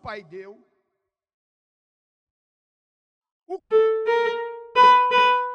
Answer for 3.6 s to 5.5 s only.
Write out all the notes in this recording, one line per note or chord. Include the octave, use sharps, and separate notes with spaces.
A4
A#4
B4
B4